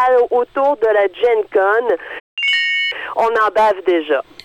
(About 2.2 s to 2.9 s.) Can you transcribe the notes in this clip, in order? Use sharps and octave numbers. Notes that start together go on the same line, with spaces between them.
F7
C#7
F#7
A#6